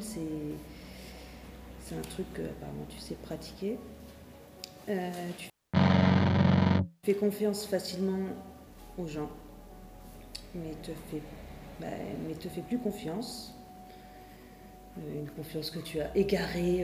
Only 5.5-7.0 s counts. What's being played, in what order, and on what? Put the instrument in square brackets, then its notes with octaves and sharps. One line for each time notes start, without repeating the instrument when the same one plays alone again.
[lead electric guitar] C#2 F#2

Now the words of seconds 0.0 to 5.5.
c'est, un truc que apparemment tu sais pratiquer. Tu